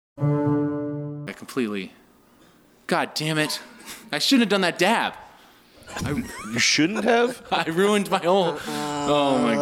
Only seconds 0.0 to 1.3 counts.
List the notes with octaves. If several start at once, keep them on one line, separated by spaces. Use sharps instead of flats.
D3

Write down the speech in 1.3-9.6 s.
i completely god damn it. I shouldn't have done that dab. You shouldn't have. i ruined my whole oh my